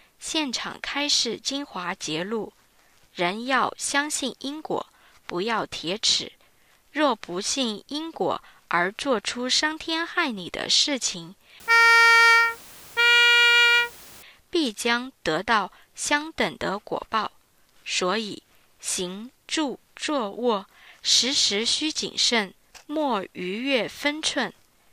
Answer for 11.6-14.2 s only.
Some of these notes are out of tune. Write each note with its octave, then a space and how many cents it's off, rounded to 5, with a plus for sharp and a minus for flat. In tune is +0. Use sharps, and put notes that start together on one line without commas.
A#4 -20
A#4 +35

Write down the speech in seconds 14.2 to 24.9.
必将得到。相等的果报，所以行住坐卧时时需谨慎，莫逾越分寸。